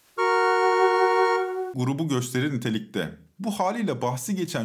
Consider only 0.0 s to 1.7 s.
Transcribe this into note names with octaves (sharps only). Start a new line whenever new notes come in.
F#4 A#4 C#6 F6